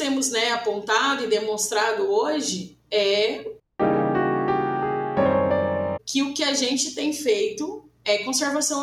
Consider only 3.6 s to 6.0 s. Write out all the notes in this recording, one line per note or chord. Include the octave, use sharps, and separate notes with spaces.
C#3 E3 G3 A#3 D#4 G4
F#4
G4
G#4
F#2 D#3 G3 C4 D#4 C#5
C5
C#5
D5